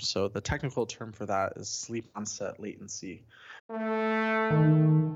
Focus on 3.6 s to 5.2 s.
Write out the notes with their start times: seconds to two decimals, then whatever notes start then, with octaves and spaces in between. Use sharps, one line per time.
3.71 A3
4.51 D#3